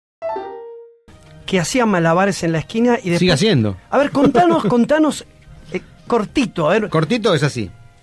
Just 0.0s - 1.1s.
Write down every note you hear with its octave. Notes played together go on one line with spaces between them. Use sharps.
E5
A5
G4
A#4